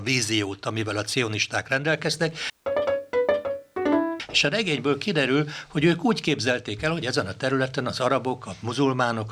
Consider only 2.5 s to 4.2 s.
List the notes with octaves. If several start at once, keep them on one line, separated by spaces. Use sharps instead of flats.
C#5
D5
C#5
B4
D5
C#5
F#4
D4
E4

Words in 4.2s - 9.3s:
és a regényből kiderül, hogy ők úgy képzelték el, hogy ezen a területen az arabok, a muzulmánok,